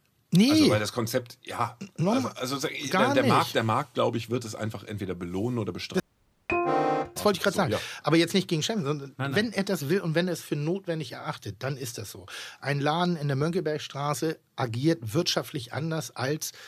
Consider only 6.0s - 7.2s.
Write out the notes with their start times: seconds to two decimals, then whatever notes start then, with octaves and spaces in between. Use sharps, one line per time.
6.50 F4 D#7
6.65 D3 D#3 C4